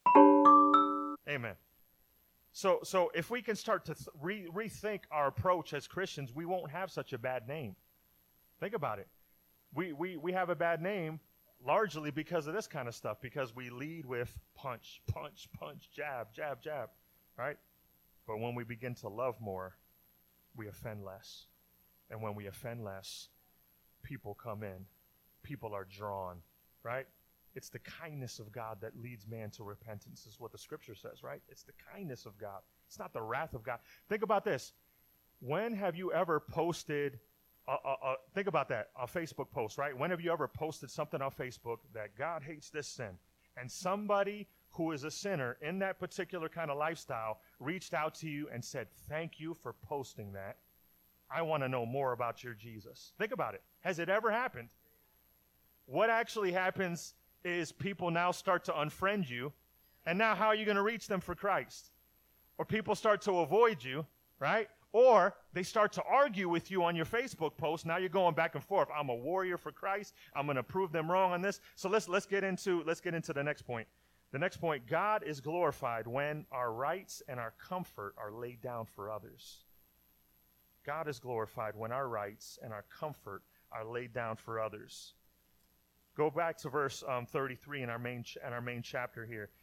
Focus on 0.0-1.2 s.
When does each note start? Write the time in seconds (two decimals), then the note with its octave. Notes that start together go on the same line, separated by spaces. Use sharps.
0.06 B5
0.15 D4 G4 C#5 A5
0.45 D6
0.74 E6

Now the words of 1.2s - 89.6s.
Amen. So, so if we can start to re- rethink our approach as Christians, we won't have such a bad name. Think about it. We, we, we have a bad name largely because of this kind of stuff, because we lead with punch, punch, punch, jab, jab, jab, right? But when we begin to love more, we offend less. And when we offend less, people come in, people are drawn, right? It's the kindness of God that leads man to repentance, is what the scripture says, right? It's the kindness of God. It's not the wrath of God. Think about this. When have you ever posted uh, uh, uh, think about that. A Facebook post, right? When have you ever posted something on Facebook that God hates this sin? And somebody who is a sinner in that particular kind of lifestyle reached out to you and said, Thank you for posting that. I want to know more about your Jesus. Think about it. Has it ever happened? What actually happens is people now start to unfriend you. And now, how are you going to reach them for Christ? Or people start to avoid you, right? Or they start to argue with you on your Facebook post. Now you're going back and forth. I'm a warrior for Christ. I'm going to prove them wrong on this. So let's let's get into let's get into the next point. The next point, God is glorified when our rights and our comfort are laid down for others. God is glorified when our rights and our comfort are laid down for others. Go back to verse um, 33 in our main ch- in our main chapter here.